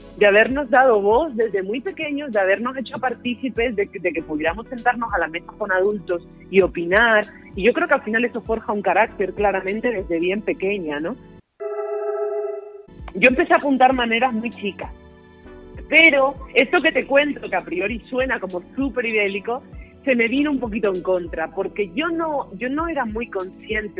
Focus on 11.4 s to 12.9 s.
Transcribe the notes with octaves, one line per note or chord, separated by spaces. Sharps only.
G4 G#4 E5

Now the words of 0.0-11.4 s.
De habernos dado voz desde muy pequeños, de habernos hecho partícipes, de de que pudiéramos sentarnos a la mesa con adultos y opinar. Y yo creo que al final eso forja un carácter claramente desde bien pequeña, ¿no?